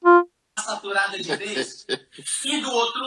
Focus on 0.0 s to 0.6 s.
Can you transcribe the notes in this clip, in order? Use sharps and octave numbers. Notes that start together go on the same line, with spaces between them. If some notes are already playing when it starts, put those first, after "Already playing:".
F4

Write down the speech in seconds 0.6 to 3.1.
saturada de vez? E do outro